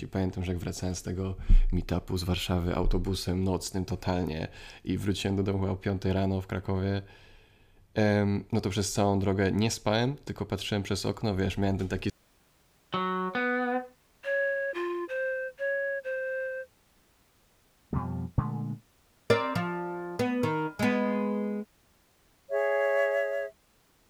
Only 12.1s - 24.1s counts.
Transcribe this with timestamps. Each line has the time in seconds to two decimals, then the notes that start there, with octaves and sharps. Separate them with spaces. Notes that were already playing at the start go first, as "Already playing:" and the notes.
12.94 F#3
13.35 B3
14.24 C#5
14.74 F4
15.09 C5
15.59 C#5
16.04 C5
17.93 F2 B2 F3 G3
18.38 A#2 D3 G#3 A3
19.30 C4 A#4 D5
19.55 F3
20.19 B3
20.43 D#3
20.79 G#3 B3
22.50 G#4 C#5 E5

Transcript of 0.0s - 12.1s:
I pamiętam, że jak wracałem z tego meetupu z Warszawy autobusem nocnym totalnie i wróciłem do domu o 5 rano w Krakowie, no to przez całą drogę nie spałem, tylko patrzyłem przez okno, wiesz, miałem ten taki